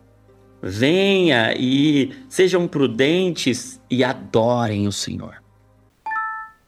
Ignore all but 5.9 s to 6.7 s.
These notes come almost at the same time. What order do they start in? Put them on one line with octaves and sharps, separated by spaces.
A5 A6 E6